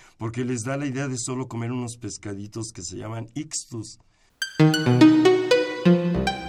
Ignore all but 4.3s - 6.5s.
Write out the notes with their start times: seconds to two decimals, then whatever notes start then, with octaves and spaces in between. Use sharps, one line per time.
4.42 G6
4.60 D#3
4.74 F#6
4.86 B2
5.01 D#4
5.25 F#4
5.51 B4
5.85 F3
6.14 C2
6.27 G5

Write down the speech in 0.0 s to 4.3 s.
porque les da la idea de solo comer unos pescaditos que se llaman ixtus,